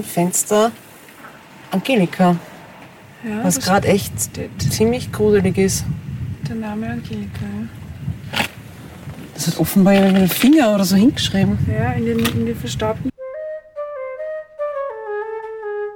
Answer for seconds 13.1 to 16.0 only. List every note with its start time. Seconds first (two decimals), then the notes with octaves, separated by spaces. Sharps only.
13.18 C5
13.34 D#5
13.76 D5
13.96 C5
14.17 D#5
14.58 D5
14.74 C#5
14.90 A4
15.06 G#4
15.21 A4
15.42 A4
15.63 G#4